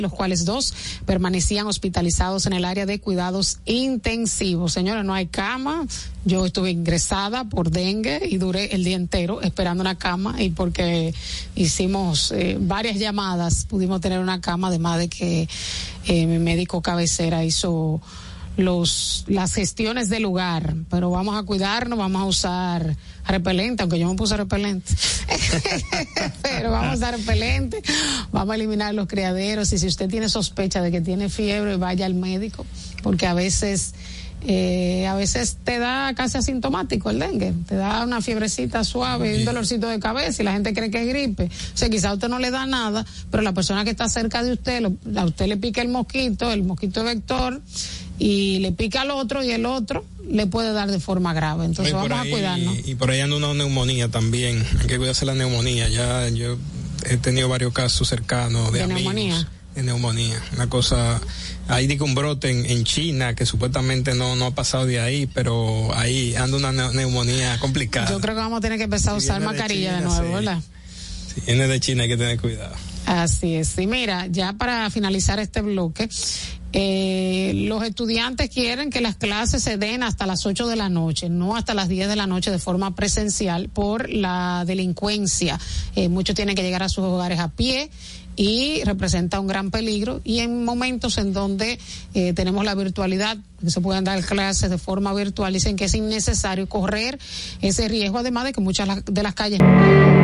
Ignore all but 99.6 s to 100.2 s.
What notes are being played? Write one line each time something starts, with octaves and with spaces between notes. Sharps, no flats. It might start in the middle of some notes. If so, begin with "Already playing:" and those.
Already playing: D#2 D3 F#3
G4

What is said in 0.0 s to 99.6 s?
los cuales dos permanecían hospitalizados en el área de cuidados intensivos. Señores, no hay cama. Yo estuve ingresada por dengue y duré el día entero esperando una cama y porque hicimos eh, varias llamadas pudimos tener una cama, además de que eh, mi médico cabecera hizo los las gestiones del lugar, pero vamos a cuidarnos, vamos a usar repelente, aunque yo me puse repelente. pero vamos a usar repelente, vamos a eliminar los criaderos. Y si usted tiene sospecha de que tiene fiebre, vaya al médico, porque a veces eh, a veces te da casi asintomático el dengue, te da una fiebrecita suave, un dolorcito de cabeza y la gente cree que es gripe. O sea, quizá a usted no le da nada, pero la persona que está cerca de usted, a usted le pica el mosquito, el mosquito vector, y le pica al otro y el otro le puede dar de forma grave. Entonces vamos a cuidarnos. Y por ahí anda una neumonía también, hay que cuidarse la neumonía. Ya yo he tenido varios casos cercanos de, neumonía de neumonía. Una cosa, hay digo un brote en, China que supuestamente no, no ha pasado de ahí, pero ahí anda una neumonía complicada. Yo creo que vamos a tener que empezar a usar mascarilla de, nuevo, ¿verdad? Si viene de China hay que tener cuidado. Así es. Y mira, ya para finalizar este bloque, eh, los estudiantes quieren que las clases se den hasta las 8 de la noche, no hasta las 10 de la noche de forma presencial por la delincuencia. Eh, muchos tienen que llegar a sus hogares a pie y representa un gran peligro. Y en momentos en donde eh, tenemos la virtualidad se pueden dar clases de forma virtual dicen que es innecesario correr ese riesgo además de que muchas de las calles